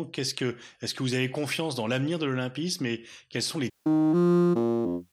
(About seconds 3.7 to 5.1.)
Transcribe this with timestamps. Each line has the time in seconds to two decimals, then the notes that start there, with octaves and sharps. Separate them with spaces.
3.86 D#3
4.13 F3
4.55 A#2
4.86 F2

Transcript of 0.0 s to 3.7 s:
Qu'est-ce que est-ce que vous avez confiance dans l'avenir de l'olympisme et quels sont les